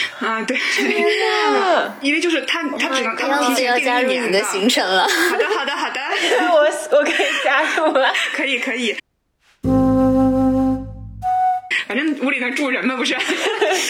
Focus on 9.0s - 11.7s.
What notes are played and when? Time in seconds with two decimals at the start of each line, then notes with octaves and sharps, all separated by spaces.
9.64 A1 G#2 C4
11.23 F#5